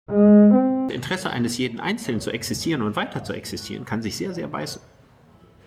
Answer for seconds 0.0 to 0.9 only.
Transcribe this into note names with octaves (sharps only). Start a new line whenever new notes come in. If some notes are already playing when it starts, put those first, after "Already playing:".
G#3
C4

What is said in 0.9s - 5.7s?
Interesse eines jeden Einzelnen zu existieren und weiter zu existieren, kann sich sehr, sehr beißen.